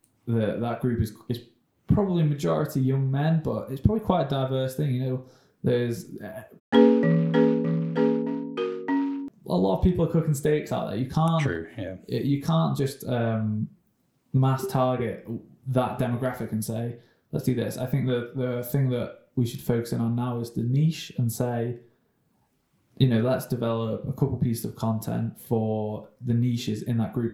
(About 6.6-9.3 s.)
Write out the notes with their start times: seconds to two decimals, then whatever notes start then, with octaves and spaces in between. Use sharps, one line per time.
6.72 A#3 C#4 G#4 B4
7.03 E3
7.34 A#3 C#4 G#4 B4
7.65 E3
7.96 A#3 C#4 G#4 B4
8.26 C#4
8.57 F#4 A#4
8.88 C#4